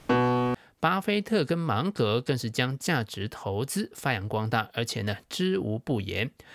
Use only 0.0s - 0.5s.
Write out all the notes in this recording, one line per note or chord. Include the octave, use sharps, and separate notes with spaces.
B2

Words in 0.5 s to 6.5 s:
巴菲特跟芒格更是将价值投资发扬光大，而且呢，知无不言。